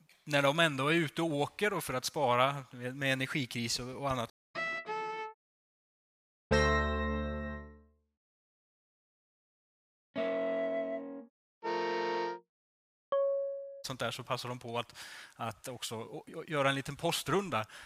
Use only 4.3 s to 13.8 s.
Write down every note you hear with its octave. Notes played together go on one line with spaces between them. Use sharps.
E5
A4
D2 A3 C5 E6 A#6
A#3 C#4 E5
F3 A3 A#4
C#5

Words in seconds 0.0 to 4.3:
när de ändå är ute och åker och för att spara med energikris och annat